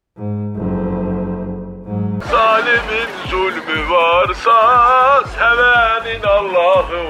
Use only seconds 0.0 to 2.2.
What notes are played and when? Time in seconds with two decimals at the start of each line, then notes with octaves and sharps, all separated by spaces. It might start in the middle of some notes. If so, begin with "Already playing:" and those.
0.17 G#2
0.55 F#1 F2
1.84 G#2 F#3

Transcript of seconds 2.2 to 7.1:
Zalimin zulmü varsa sevenin Allah'ı